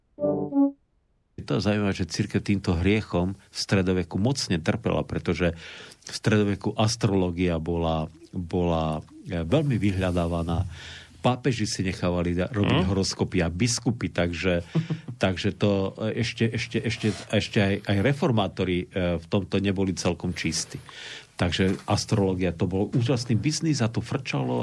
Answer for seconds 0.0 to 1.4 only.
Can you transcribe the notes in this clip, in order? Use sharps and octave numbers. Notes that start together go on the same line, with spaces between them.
F#2 D3 G3 D4
C#4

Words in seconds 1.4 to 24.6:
je to zaujímavé, že církev týmto hriechom v stredoveku mocne trpela, pretože v stredoveku astrológia bola, bola e, veľmi vyhľadávaná pápeži si nechávali robiť mm. horoskopy a biskupy, takže, takže to ešte, ešte, ešte, ešte aj, aj reformátori v tomto neboli celkom čistí. Takže astrologia to bol úžasný biznis a to frčalo